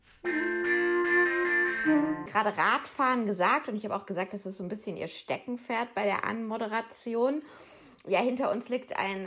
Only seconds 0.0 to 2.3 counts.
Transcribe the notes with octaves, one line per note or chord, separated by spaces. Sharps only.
A3 C4 F4
D#4
F4
A#3 D4
A#3 D4
C4 D#4
A#3 D4
A3 C4
D3 F3 D#4
D4
D#4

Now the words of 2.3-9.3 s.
gerade Radfahren gesagt und ich habe auch gesagt, das ist so ein bisschen Ihr Steckenpferd bei der Anmoderation. Ja, hinter uns liegt ein